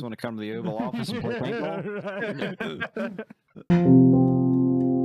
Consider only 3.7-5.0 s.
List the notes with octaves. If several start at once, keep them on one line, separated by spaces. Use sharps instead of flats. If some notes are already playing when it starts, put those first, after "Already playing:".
Already playing: F3
C3
C4